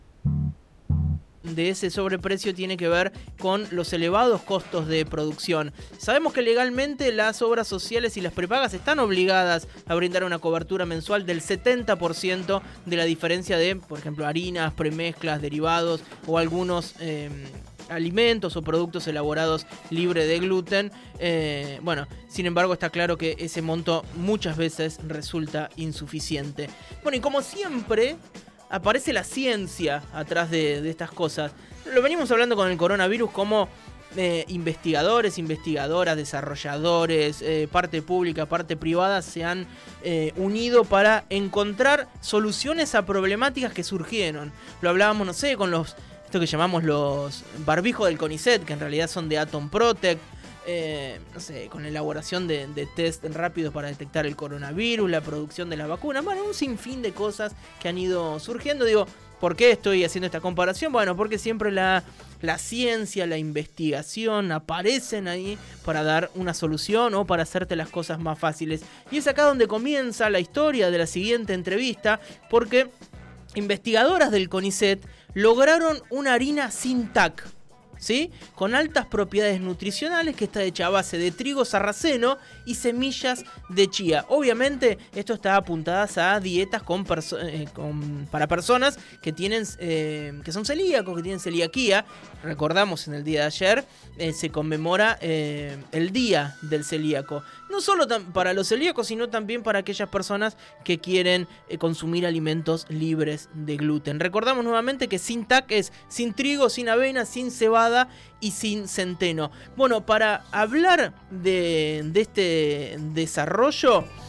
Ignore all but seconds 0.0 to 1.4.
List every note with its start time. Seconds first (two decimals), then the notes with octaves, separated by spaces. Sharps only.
0.25 E2 D3 F#3 A3
0.90 E2 D3 F#3 A3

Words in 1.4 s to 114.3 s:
de ese sobreprecio tiene que ver con los elevados costos de producción. Sabemos que legalmente las obras sociales y las prepagas están obligadas a brindar una cobertura mensual del 70% de la diferencia de, por ejemplo, harinas, premezclas, derivados o algunos... Em, alimentos o productos elaborados libre de gluten. Eh, bueno, sin embargo está claro que ese monto muchas veces resulta insuficiente. Bueno, y como siempre, aparece la ciencia atrás de, estas cosas. Lo venimos hablando con el coronavirus como eh, investigadores, investigadoras, desarrolladores, eh, parte pública, parte privada se han eh, unido para encontrar soluciones a problemáticas que surgieron. Lo hablábamos, no sé, con los esto que llamamos los barbijos del CONICET, que en realidad son de Atom Protect. No sé, con la elaboración de, test rápidos para detectar el coronavirus, la producción de la vacuna, bueno, un sinfín de cosas que han ido surgiendo. Digo, ¿por qué estoy haciendo esta comparación? Bueno, porque siempre la la ciencia, la investigación aparecen ahí para dar una solución o para hacerte las cosas más fáciles. Y es acá donde comienza la historia de la siguiente entrevista, porque investigadoras del CONICET lograron una harina sin TAC. ¿Sí? Con altas propiedades nutricionales que está hecha a base de trigo sarraceno y semillas de chía. Obviamente esto está apuntadas a dietas eh, para personas que tienen eh, que son celíacos, que tienen celiaquía. Recordamos en el día de ayer eh, se conmemora el día del celíaco. No solo para los celíacos, sino también para aquellas personas que quieren consumir alimentos libres de gluten. Recordamos nuevamente que sin TAC es sin trigo, sin avena, sin cebada y sin centeno. Bueno, para hablar de, este desarrollo